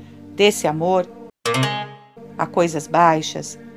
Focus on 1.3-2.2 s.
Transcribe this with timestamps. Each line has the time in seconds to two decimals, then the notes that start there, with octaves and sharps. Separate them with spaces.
1.46 A#2
1.54 C3
1.63 G#3